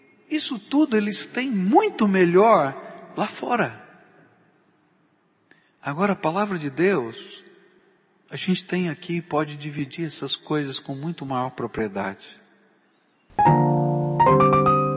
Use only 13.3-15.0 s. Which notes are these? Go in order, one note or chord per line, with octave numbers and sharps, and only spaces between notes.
G#5
D3 F3 A#3 D4 A#5
A#5
D3 G3 C4 C6
D6
D6
D#6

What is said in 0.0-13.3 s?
isso tudo eles têm muito melhor lá fora. Agora, a palavra de Deus, a gente tem aqui, pode dividir essas coisas com muito maior propriedade.